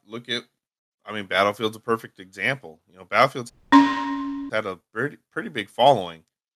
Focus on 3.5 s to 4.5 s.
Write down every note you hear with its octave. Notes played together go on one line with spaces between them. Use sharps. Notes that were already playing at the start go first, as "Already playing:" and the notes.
C#4 C6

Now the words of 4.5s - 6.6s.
had a pretty pretty big following